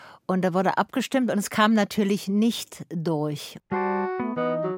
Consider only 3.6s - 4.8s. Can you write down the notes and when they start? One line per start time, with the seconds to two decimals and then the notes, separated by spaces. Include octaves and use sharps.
3.72 G3 F#4 C5 D5 A5
4.20 A3 B3
4.36 E3 B3 D#4 D#5
4.63 F#3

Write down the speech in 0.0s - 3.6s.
Und da wurde abgestimmt und es kam natürlich nicht durch.